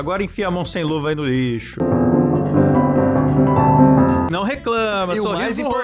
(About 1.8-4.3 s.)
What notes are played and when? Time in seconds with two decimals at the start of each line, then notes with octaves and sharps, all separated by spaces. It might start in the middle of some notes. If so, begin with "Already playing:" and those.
Already playing: E2 D3 F3 A3 C4
1.92 E2
2.12 D3 F3 A3 C4
2.33 G1
2.54 G2 D3 G3 C4
2.74 G1 B5
2.95 G2 D3 G3 C4
3.16 D2
3.36 C3 G3 C4
3.47 B5
3.56 D2 A5
3.77 C3 G3 C4
3.98 F2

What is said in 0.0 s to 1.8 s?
Agora enfia a mão sem luva aí no lixo.